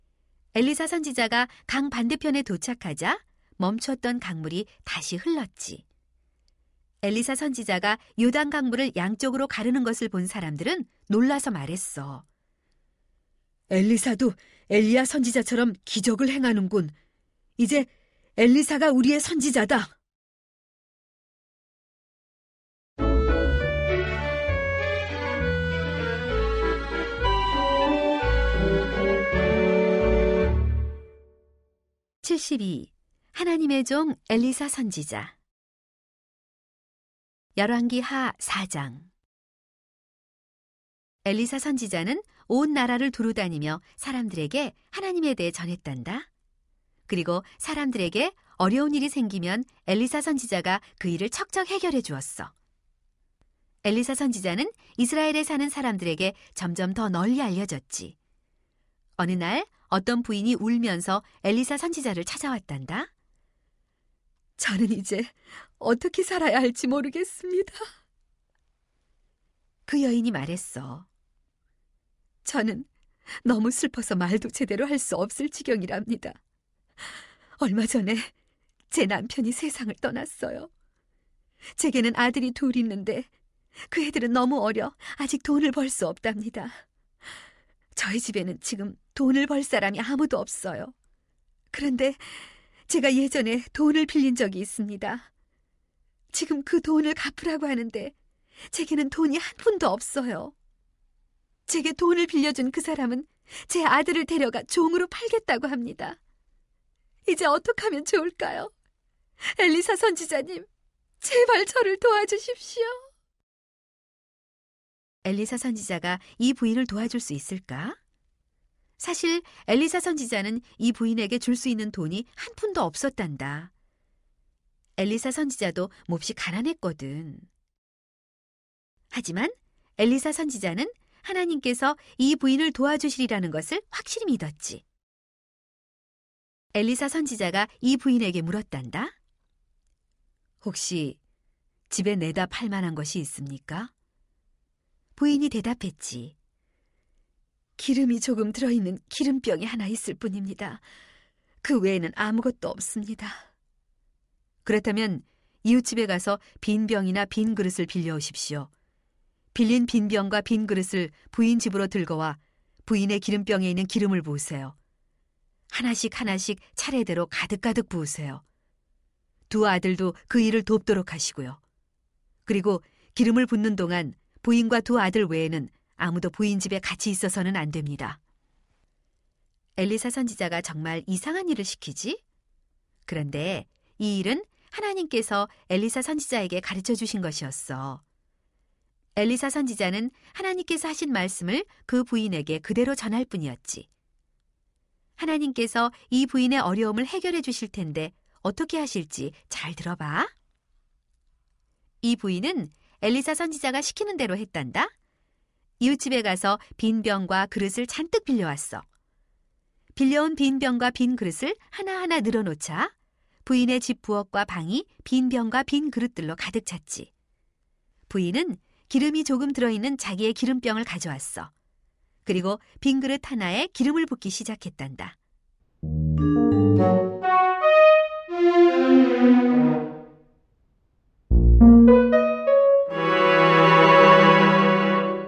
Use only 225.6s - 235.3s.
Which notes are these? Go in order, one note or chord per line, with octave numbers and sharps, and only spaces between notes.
D#2
D4 G#4
A#3
G#2 G3 D4 A4
F#3 A3 A#3 A#4
F#4
D#5
F4
C4
B3
D#3
A#1
A#3
B4
D#5
C#5
E3 G3 F#4 B4 C#5